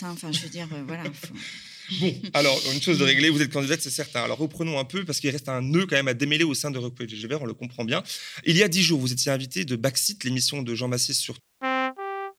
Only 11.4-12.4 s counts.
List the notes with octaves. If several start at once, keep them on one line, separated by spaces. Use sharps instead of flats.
C4
G4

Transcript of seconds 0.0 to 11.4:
Hein. Enfin, je veux dire, euh, voilà. Bon, alors, une chose de régler, vous êtes candidate, c'est certain. Alors, reprenons un peu, parce qu'il reste un nœud quand même à démêler au sein de Rock on le comprend bien. Il y a dix jours, vous étiez invité de Backseat, l'émission de Jean Massé sur